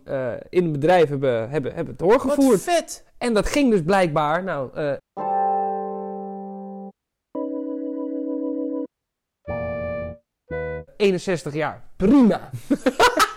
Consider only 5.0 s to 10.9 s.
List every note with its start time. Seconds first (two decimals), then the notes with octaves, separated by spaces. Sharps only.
5.17 G3 A4 C5 A5
7.35 C#4 D#4 B4
9.48 F1 E2 A#2 D5
10.50 D#2 B4